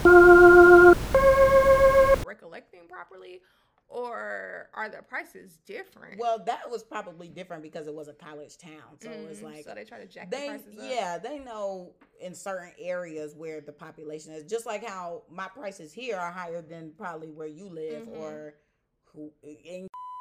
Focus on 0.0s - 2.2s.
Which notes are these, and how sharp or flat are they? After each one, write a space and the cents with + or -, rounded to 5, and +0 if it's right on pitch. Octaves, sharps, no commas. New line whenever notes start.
F4 +15
C#5 -45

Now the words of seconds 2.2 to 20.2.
recollecting properly or are the prices different? well, that was probably different because it was a college town. So it's Mm, like so they try to jack the they prices up. yeah they know in certain areas where the population is just like how my prices here are higher than probably where you live Mhm. or who in